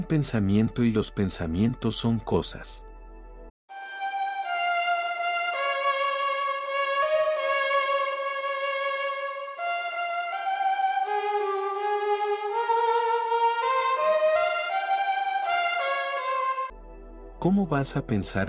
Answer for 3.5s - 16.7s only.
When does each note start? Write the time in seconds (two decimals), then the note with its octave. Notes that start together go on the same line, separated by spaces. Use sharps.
3.72 G5
4.45 F5
5.18 F5
5.56 C#5
6.66 C#5
7.02 D#5
7.39 C#5
8.12 C#5
9.59 F5
9.95 F5
10.32 G5
11.05 G#4
11.43 G4
11.79 G#4
12.52 A#4
13.26 A#4
13.62 C5
13.99 D#5
14.35 F5
14.72 G5
15.45 F5
15.82 C#5
16.19 C5